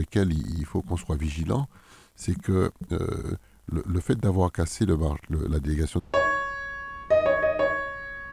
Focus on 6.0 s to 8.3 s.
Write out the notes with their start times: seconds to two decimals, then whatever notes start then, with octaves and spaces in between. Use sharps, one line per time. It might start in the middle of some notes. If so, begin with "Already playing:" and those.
6.14 C#5
7.10 D#5
7.26 C#5
7.42 D#5
7.59 C#5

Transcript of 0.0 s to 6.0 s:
lequel il faut qu'on soit vigilant, c'est que le, fait d'avoir cassé la délégation